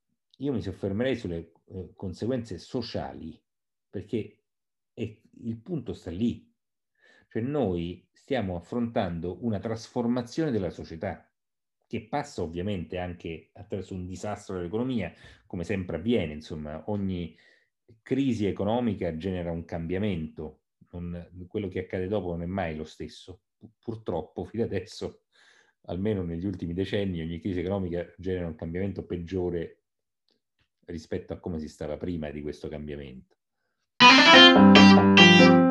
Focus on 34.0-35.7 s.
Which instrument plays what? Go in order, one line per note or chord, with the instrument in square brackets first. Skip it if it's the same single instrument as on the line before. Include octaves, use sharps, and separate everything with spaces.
[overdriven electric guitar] B3
C4
D4
E4
[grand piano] C4 [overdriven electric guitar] F4
[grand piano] G2
[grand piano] G2 [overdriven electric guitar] G4
[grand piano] G2
[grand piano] F3 [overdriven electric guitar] G4
[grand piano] C4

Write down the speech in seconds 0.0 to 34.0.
io mi soffermerei sulle eh, conseguenze sociali, perché il punto sta lì cioè noi stiamo affrontando una trasformazione della società che passa ovviamente anche attraverso un disastro dell'economia, come sempre avviene, insomma, ogni crisi economica genera un cambiamento, non, quello che accade dopo non è mai lo stesso. Purtroppo, fino adesso, almeno negli ultimi decenni, ogni crisi economica genera un cambiamento peggiore rispetto a come si stava prima di questo cambiamento.